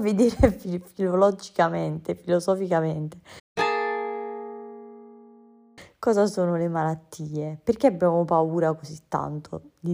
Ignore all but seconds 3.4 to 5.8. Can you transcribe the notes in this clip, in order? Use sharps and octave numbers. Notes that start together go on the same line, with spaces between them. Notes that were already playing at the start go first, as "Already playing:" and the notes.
A#3 G#4 A5